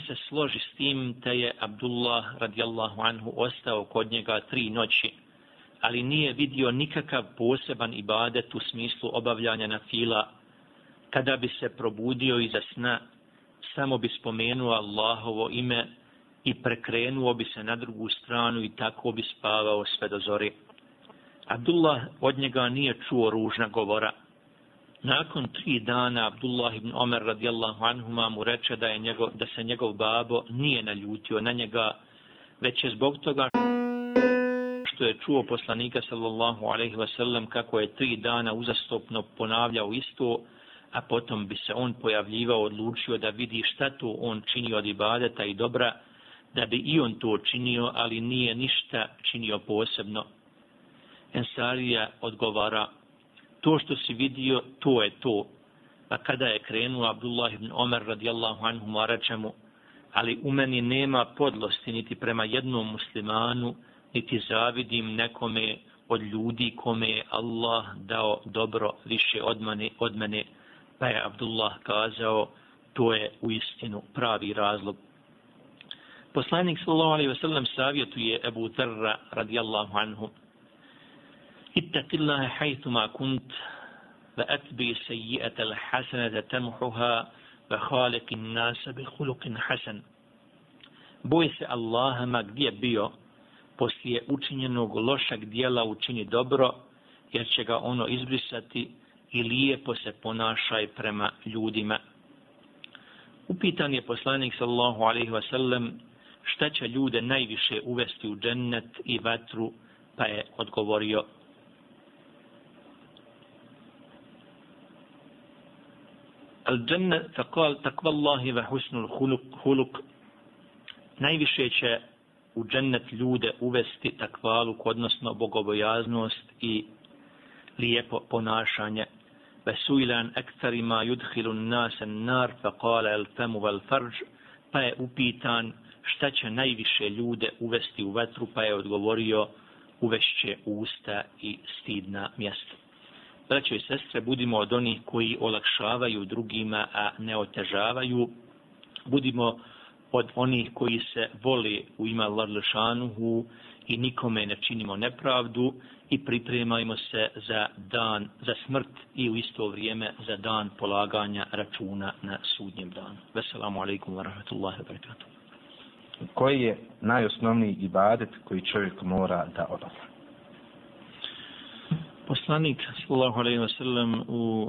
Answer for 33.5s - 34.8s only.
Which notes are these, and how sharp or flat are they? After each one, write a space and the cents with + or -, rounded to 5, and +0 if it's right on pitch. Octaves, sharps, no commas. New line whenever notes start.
B3 -30
B3 +20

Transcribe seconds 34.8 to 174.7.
što je čuo poslanika sallallahu alaihi wasallam kako je tri dana uzastopno ponavljao isto, a potom bi se on pojavljivao, odlučio da vidi šta to on čini od ibadeta i dobra, da bi i on to činio, ali nije ništa činio posebno. Ensarija odgovara, to što si vidio, to je to. Pa kada je krenuo Abdullah ibn Omer radijallahu anhu maračemu, mu, ali u meni nema podlosti niti prema jednom muslimanu, niti zavidim nekome od ljudi kome je Allah dao dobro više od mene, od mene. Pa je Abdullah kazao, to je u istinu pravi razlog. Poslanik sallallahu alejhi ve sellem savjetuje Abu Dharra radijallahu anhu: Ittaqillaha haythu ma kunt wa atbi sayyi'ata al-hasanata tamhuha ve halikin nasa bi khuluqin hasan. Boj se Allaha ma gdje bio, poslije učinjenog lošak dijela učini dobro, jer će ga ono izbrisati i lijepo se ponašaj prema ljudima. Upitan je poslanik sallallahu alaihi wasallam šta će ljude najviše uvesti u džennet i vatru, pa je odgovorio الجنة فقال تقوى الله وحسن الخلق خلق najviše će u džennet ljude uvesti takvaluk, odnosno bogobojaznost i lijepo ponašanje. Vesuilan ektarima yudhilun nasen nar, fa kala el femu vel farđ, pa je upitan šta će najviše ljude uvesti u vetru, pa je odgovorio uvešće usta i stidna mjesta. Braćo i sestre, budimo od onih koji olakšavaju drugima, a ne otežavaju. Budimo od onih koji se voli u ima Larlešanuhu i nikome ne činimo nepravdu i pripremajmo se za dan, za smrt i u isto vrijeme za dan polaganja računa na sudnjem danu. Veselamu alaikum wa rahmatullahi wa barakatuh. Koji je najosnovniji ibadet koji čovjek mora da obavlja? Poslanik sallallahu alejhi ve sellem u